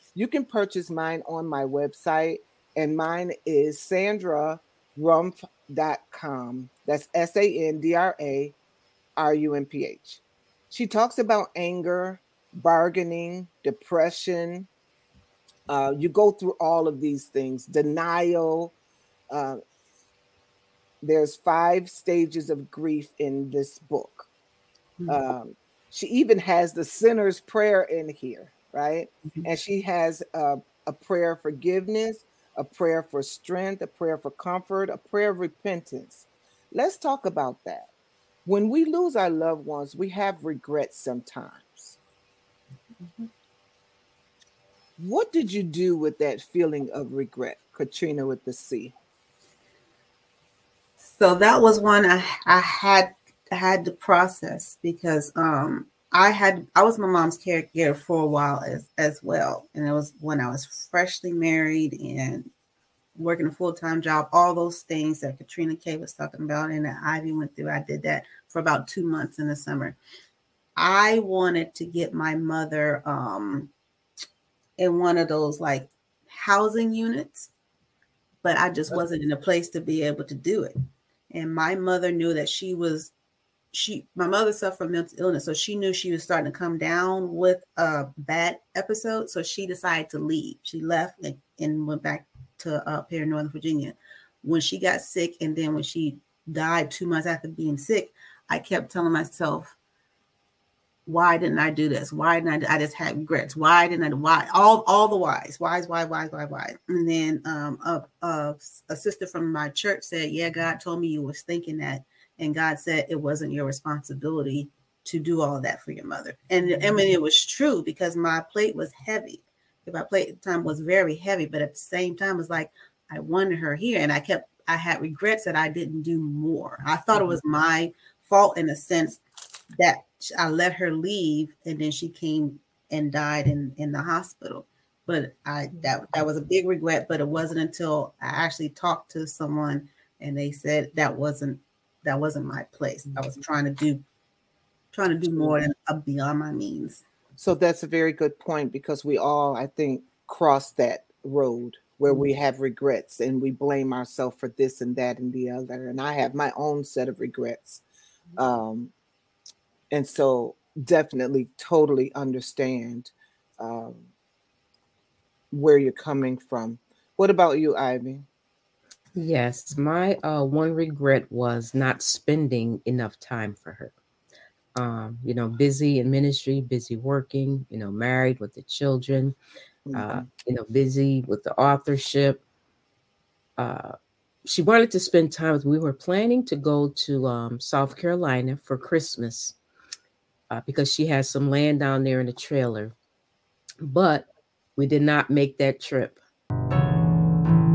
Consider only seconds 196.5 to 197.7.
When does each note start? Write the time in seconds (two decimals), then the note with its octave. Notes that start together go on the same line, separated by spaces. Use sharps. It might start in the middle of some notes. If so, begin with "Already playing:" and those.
Already playing: G1 G2 B2
196.71 D2 C#3 E3 A4 C#5
197.45 A1 A2 E3